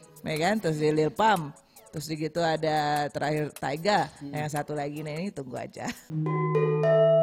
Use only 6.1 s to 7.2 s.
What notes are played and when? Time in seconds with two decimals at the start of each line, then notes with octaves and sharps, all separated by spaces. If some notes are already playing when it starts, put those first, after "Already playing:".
Already playing: D#3
6.26 F#4
6.55 A4
6.83 E5